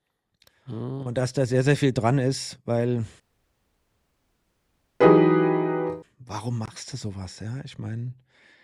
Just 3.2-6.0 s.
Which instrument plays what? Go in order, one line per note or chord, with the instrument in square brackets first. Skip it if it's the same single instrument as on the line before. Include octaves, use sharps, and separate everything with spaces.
[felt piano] E3 F#3 D#4 G4 G#4 B4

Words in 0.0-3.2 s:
Hm. Und dass da sehr, sehr viel dran ist, weil